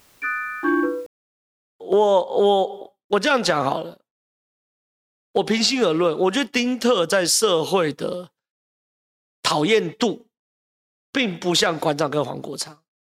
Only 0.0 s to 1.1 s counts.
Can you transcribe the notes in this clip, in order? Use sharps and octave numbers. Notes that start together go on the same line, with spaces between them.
D#6 F#6 A6 D7
D4 E4 F4 C#6 G6 G#6
B4